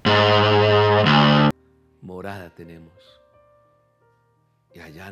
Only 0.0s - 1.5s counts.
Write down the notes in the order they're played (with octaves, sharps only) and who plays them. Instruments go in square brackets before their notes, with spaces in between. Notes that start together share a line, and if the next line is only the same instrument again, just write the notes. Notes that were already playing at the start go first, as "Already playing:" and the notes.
[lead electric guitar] G#2
D2